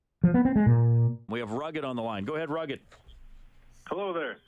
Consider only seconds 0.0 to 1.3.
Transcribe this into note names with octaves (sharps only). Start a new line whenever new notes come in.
F3
B3
C4
G#3
A#2